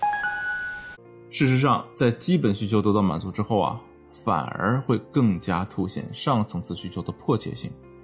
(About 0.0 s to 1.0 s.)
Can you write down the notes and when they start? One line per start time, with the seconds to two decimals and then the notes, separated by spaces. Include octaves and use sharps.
0.02 G#5
0.13 G#6
0.23 F#6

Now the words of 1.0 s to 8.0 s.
事实上，在基本需求得到满足之后啊，反而会更加凸显上层次需求的迫切性。